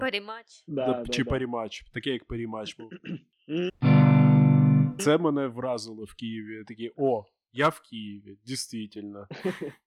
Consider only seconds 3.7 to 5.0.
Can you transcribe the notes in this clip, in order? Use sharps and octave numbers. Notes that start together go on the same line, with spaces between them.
B2 D3 G3 B3 D4 F4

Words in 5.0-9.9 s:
Це мене вразило в Києві. Такі, о, я в Києві, дійсно.